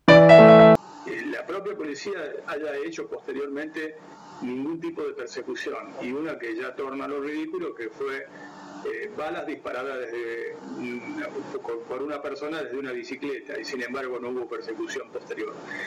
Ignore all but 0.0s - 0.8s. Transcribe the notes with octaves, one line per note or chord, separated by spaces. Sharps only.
E3 D5
E5
A3
E5
E5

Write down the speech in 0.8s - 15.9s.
eh, la propia policía haya hecho posteriormente ningún tipo de persecución. Y una que ya torna lo ridículo, que fue eh, balas disparadas desde, por una persona desde una bicicleta y sin embargo no hubo persecución posterior.